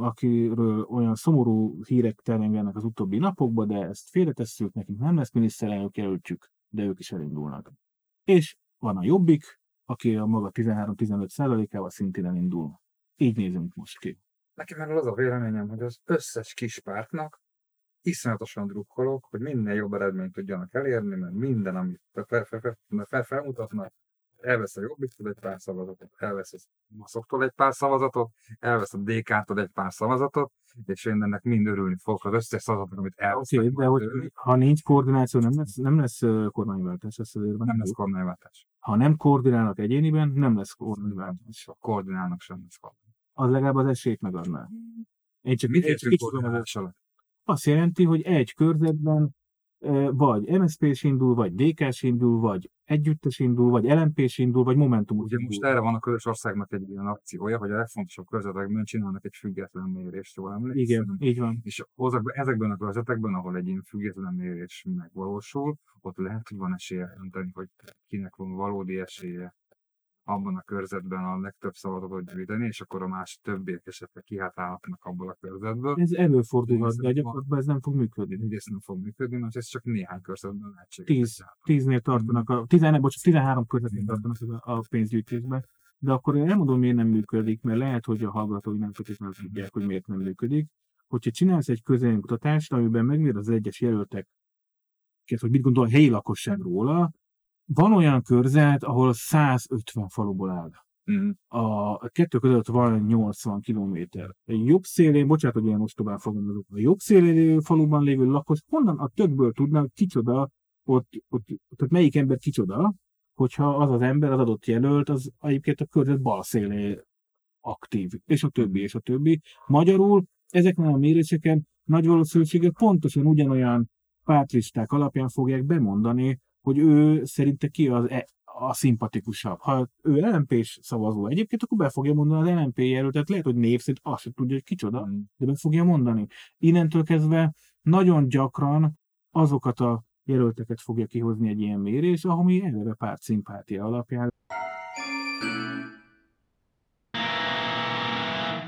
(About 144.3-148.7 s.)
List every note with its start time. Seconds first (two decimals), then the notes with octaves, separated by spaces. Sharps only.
144.50 E5 F#5 A#5 F6 C7
144.96 C#4 D6 A6 D7 D#7
145.41 B2 A3 C#4 E4 F#6 G6 F#7
147.15 E3 A#3